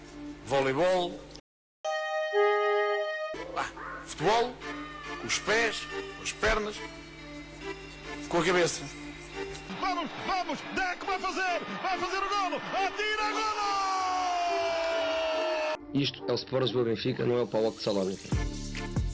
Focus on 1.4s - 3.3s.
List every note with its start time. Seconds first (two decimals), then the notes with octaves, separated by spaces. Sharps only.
1.85 D#5 G5
2.33 G#4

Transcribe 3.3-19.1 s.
ah, futebol, com os pés, com as pernas, com a cabeça. Vamos, vamos, Deco vai fazer, vai fazer o golo, atira golo! Isto é o Sport do Benfica, não é o PAOK de Salónica.